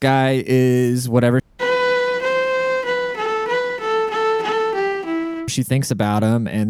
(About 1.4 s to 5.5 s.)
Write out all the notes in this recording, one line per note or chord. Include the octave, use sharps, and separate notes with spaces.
B4
C5
B4
A4
B4
A4
A4
A4
G4
E4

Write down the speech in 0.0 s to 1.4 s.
guy is whatever